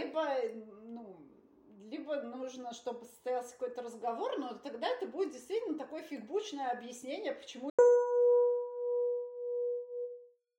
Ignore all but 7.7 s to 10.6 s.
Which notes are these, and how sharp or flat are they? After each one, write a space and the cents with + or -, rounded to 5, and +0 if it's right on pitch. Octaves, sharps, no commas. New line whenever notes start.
B4 -30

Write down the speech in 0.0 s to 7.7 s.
либо, ну, либо нужно, чтобы состоялся какой-то разговор, но тогда это будет действительно такое фигбучное объяснение, почему